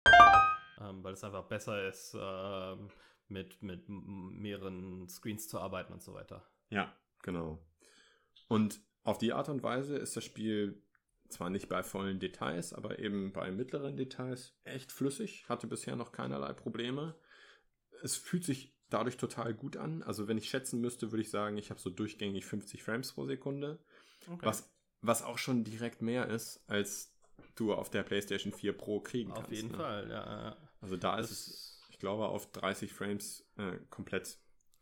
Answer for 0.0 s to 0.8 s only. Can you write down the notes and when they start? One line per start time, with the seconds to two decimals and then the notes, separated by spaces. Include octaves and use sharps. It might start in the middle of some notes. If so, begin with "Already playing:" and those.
0.06 G6
0.13 F5
0.20 D6
0.27 G5
0.33 D#6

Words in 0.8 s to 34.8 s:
Ähm, weil es einfach besser ist, ähm, mit, mit mehreren Screens zu arbeiten und so weiter. Ja, genau. Und auf die Art und Weise ist das Spiel zwar nicht bei vollen Details, aber eben bei mittleren Details echt flüssig, hatte bisher noch keinerlei Probleme. Es fühlt sich dadurch total gut an. Also wenn ich schätzen müsste, würde ich sagen, ich habe so durchgängig 50 Frames pro Sekunde, Okay. was, was auch schon direkt mehr ist, als du auf der PlayStation 4 Pro kriegen Auf kannst. jeden ne? Fall, ja. Also da ist Das- es, ich glaube, auf 30 Frames äh, komplett